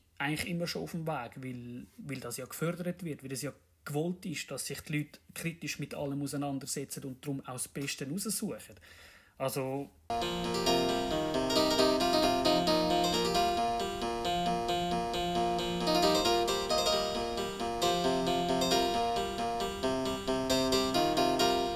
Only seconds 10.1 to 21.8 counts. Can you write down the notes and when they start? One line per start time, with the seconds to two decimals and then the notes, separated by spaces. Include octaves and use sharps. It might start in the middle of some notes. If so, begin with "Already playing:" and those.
Already playing: A#2 F4
10.22 F3
10.44 A#2
10.54 G4
10.66 C3 F4 A#4
10.89 G3
11.11 D#3
11.34 C3
11.50 A#4
11.56 G3 D#4 G4
11.71 A#4
11.78 C3 D#4 G4
12.00 G3 F4
12.13 D#4
12.23 C3 F4
12.45 F3 D#4
12.67 A#2 D#4
12.90 F3
13.04 C5
13.13 A#2 A#4
13.25 G4
13.35 G3 F4
13.57 A#2
13.80 G3
14.02 A#2
14.25 F3
14.46 A#2
14.69 F3
14.91 A#2
15.14 F3
15.35 A#2
15.59 F3
15.81 A#2
15.87 D#4
15.95 F4
16.02 G3 D#4 G4
16.15 C5
16.25 A#2 F4 A#4
16.48 G3 G4 C5
16.70 A#2 D#5
16.78 C5
16.86 A#4 D#5
16.93 G3
17.15 A#2
17.38 G3
17.60 A#2
17.82 F3 G4 C5
18.04 C3
18.27 F3
18.49 C3
18.61 C5
18.71 G3 F4 A#4
18.94 A#2
19.16 G3
19.38 A#2
19.60 G3
19.83 C3
20.06 G3
20.28 C3
20.50 C3 G4 C5
20.72 G3 G4 C5
20.94 D#3 F4
21.17 C3 F4
21.39 G3 F4 A#4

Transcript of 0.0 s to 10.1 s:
eigentlich immer schon auf dem Weg, weil, weil das ja gefördert wird, weil es ja gewollt ist, dass sich die Leute kritisch mit allem auseinandersetzen und darum auch das Beste raussuchen. Also